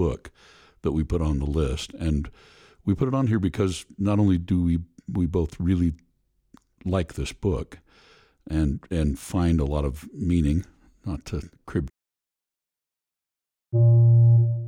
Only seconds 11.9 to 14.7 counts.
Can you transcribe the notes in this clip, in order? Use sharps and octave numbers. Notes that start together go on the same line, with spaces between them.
A#2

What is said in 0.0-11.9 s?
book that we put on the list, and we put it on here because not only do we we both really like this book and and find a lot of meaning, not to crib